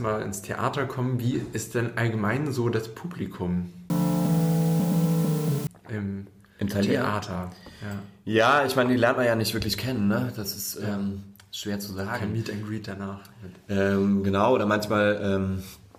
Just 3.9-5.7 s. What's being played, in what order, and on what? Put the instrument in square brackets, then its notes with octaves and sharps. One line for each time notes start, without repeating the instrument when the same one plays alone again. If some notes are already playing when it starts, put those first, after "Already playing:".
Already playing: [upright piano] D2 D3 [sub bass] F3
[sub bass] E3
F3
E3
D#3
C#3